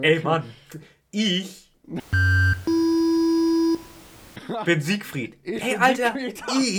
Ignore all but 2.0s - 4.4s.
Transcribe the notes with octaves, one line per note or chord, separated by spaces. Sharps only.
F#2 G6
E4